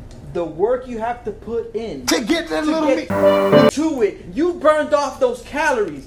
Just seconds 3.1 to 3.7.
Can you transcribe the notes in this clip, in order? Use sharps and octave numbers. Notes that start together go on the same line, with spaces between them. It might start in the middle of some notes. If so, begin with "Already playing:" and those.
Already playing: G1 G2 G3
D5
D3 A3 C4 D5